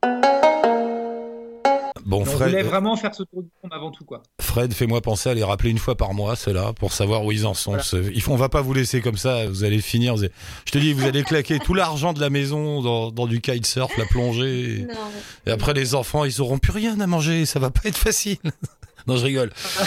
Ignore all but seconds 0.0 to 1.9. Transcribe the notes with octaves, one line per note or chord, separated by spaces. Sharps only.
B3
C#4
D#4
A#3
C#4